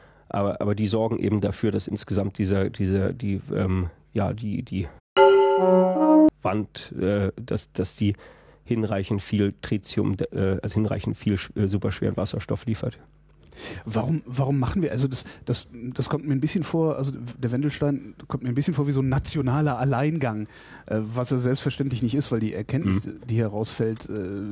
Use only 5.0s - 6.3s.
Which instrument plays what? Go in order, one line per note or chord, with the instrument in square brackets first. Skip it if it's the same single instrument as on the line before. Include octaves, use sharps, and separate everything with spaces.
[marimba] G4 C#5 A5
[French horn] F#3
D#4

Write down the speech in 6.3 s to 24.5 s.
Wand, äh, dass, dass die hinreichend viel Tritium, äh, also hinreichend viel äh, superschweren Wasserstoff liefert. Warum, warum machen wir, also das, das, das kommt mir ein bisschen vor, also der Wendelstein kommt mir ein bisschen vor wie so ein nationaler Alleingang, äh, was er selbstverständlich nicht ist, weil die Erkenntnis, mhm. die herausfällt, äh,